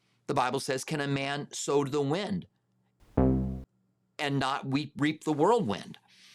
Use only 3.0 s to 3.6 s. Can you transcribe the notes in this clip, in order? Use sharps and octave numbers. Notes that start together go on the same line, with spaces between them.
C2